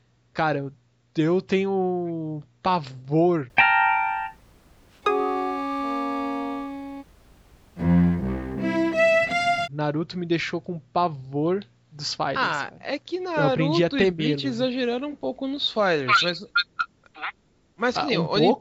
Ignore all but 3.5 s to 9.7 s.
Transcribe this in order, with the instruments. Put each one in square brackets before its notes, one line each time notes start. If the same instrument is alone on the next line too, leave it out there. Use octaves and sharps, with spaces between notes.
[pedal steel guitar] G5 A5 A#5 F6
[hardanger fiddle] C#4 [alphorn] F#4 [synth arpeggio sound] G#4 D#6 [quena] D6
[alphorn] A#3
[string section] F2
C2
E4
E5
F5